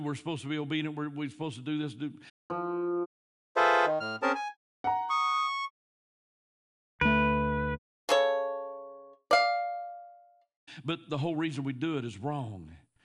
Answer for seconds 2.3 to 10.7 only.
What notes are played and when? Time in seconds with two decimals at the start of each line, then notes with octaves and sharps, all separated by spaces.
2.50 F3
3.56 F4 G#4 A4 B4 C5 E5
3.86 D#3
4.00 A2 F6
4.22 C4 C#4 G#4 A#4 A5
4.35 G#5
4.84 F#5 A#5
5.10 C#6 D#6
7.01 D2 A3 B4
8.09 C#3 A4 C#5
9.31 D5 F5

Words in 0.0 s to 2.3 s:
We're supposed to be obedient. We're, we're supposed to do this, do,